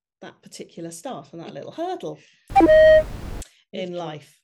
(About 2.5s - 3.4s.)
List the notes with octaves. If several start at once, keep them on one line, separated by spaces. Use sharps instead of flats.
G5
E4
D#5